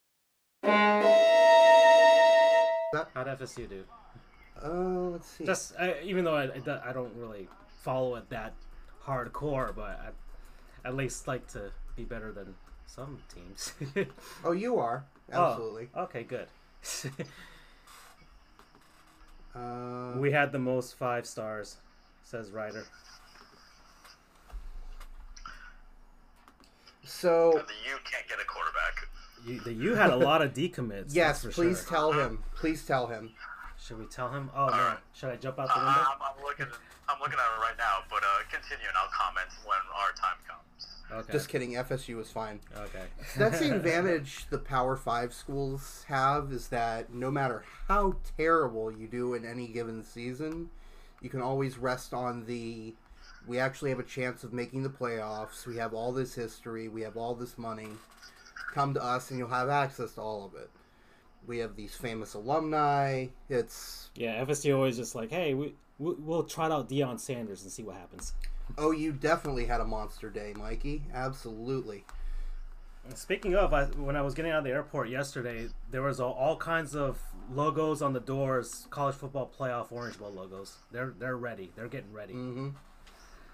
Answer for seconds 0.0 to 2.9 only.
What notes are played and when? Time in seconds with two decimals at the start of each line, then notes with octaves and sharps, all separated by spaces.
0.65 G#3
1.04 E5 A#5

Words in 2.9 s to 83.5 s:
that? How'd FSU do? Uh, let's see. Just uh, even though I, I I don't really follow it that hardcore, but I at least like to be better than some teams. oh, you are absolutely. Oh, okay, good. Uh, we had the most five stars, says Ryder. so The U can't get a quarterback. You, the, you had a lot of decommits. yes, please sure. tell him. Please tell him. Should we tell him? Oh man, right. should I jump out Uh, the window? I'm, I'm looking. I'm looking at it right now, but uh, continue, and I'll comment when our time comes. Okay. Just kidding. FSU is fine. okay. That's the advantage the Power Five schools have is that no matter how terrible you do in any given season, you can always rest on the. We actually have a chance of making the playoffs. We have all this history. We have all this money. Come to us, and you'll have access to all of it. We have these famous alumni. It's yeah, FSU always just like, hey, we we- we'll try out Deion Sanders and see what happens. oh, you definitely had a monster day, Mikey. Absolutely. Speaking of, I, when I was getting out of the airport yesterday, there was all, all kinds of logos on the doors. College football playoff Orange Bowl logos. They're they're ready. They're getting ready. hmm